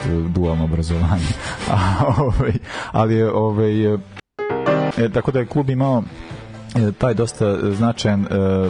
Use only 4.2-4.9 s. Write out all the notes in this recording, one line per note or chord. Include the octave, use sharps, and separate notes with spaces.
G#4
C2 A#4
C3 D#3 G3 C4 D5